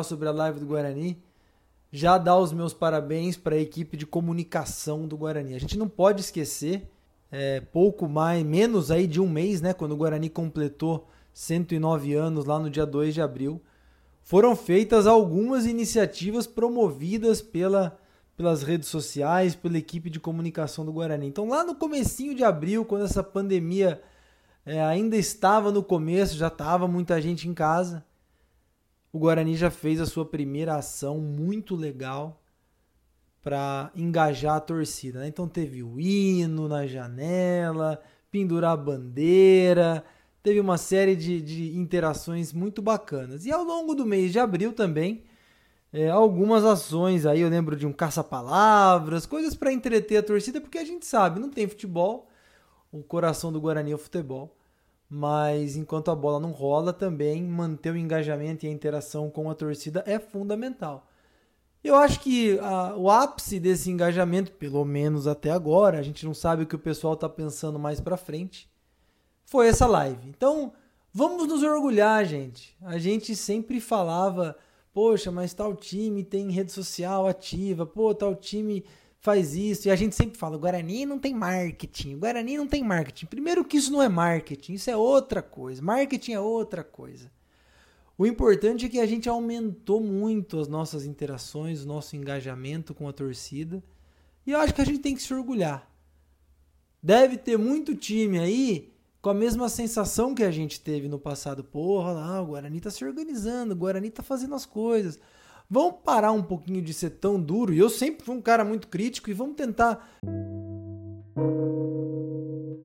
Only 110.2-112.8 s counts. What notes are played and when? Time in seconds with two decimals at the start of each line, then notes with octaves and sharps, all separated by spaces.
110.23 G2 E4
111.36 C#3 D#4 A#4 B4